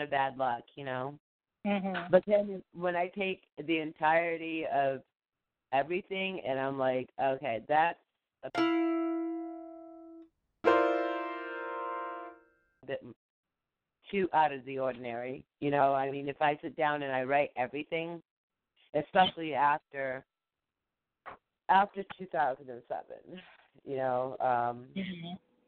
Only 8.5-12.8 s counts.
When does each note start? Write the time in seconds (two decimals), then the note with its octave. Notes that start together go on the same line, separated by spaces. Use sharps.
8.55 E4 F5
10.64 E4 F4 A#4 C5 D5